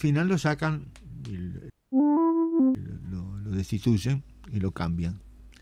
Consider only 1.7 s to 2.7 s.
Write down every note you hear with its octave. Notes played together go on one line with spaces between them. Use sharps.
C4
D4
E4
E4
E4
C4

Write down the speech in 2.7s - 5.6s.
lo, lo destituyen y lo cambian.